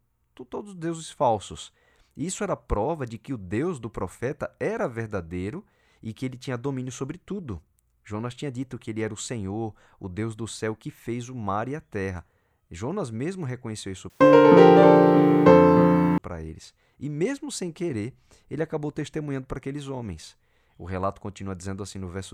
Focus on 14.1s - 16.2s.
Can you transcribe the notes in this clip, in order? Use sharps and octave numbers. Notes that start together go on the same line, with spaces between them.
D3 C5
A#4
A4
F3
G4 A#4
D5
D3 A4 C5
D3
F2 A4 C5
F2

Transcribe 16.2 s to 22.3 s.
para eles. E mesmo sem querer, ele acabou testemunhando para aqueles homens. O relato continua dizendo assim no verso